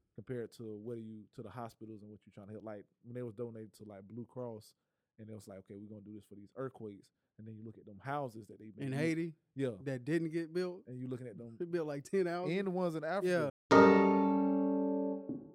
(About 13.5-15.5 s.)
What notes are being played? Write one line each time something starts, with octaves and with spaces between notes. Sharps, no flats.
F#2 G3 C#4 A4 A#4 D#5